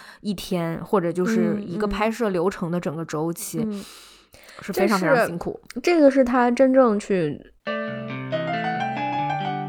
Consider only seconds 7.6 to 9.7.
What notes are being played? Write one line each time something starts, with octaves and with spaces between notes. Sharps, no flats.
A3 D5
C2
C3
E3 D#5
F5
A3
F#5
C2
G5
D4 G#5
G#5
D3
G5
G3 F#5